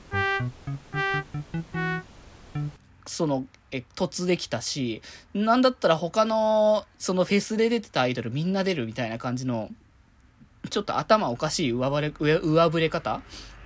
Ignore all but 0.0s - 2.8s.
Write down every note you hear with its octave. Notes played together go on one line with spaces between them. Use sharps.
G2 G4
B2
C#3
D3 G4
D3
D3
E3
E3 F#4
D3